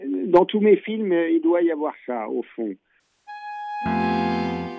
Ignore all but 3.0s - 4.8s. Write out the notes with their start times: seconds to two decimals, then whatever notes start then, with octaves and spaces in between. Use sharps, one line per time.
3.28 G#5
3.86 F2 A3 B3 F4 G4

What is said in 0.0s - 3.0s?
dans tous mes films, euh, il doit y avoir ça, au fond.